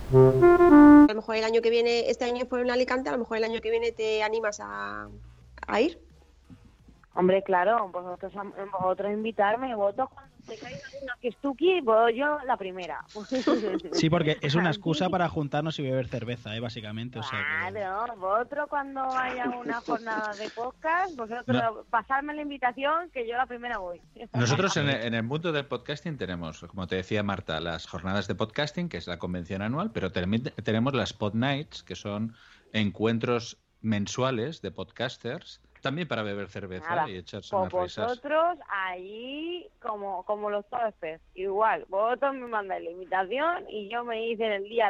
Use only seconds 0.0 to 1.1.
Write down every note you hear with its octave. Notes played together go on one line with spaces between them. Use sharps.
C3
F4
F4
D4